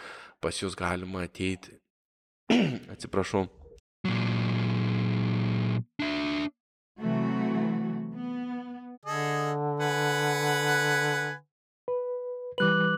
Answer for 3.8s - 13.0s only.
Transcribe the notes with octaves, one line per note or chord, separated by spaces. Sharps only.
A#2 F#3
D4 E5
C3 E3 F#3 A3 F#4
B3
D3 G#4 A4 D#5
B4 F#5 G#5
B4
E3 G3 B4 D6 F#6 F#7